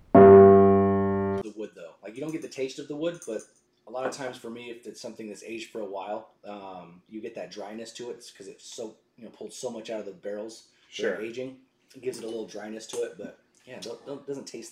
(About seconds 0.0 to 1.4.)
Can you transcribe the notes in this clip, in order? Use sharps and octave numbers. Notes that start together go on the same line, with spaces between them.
G2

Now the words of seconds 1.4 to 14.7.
the wood though. Like you don't get the taste of the wood, but a lot of times for me, if it's something that's aged for a while, um, you get that dryness to it because it's so you know pulled so much out of the barrels. Sure. aging it gives it a little dryness to it, but yeah, don't, don't, doesn't taste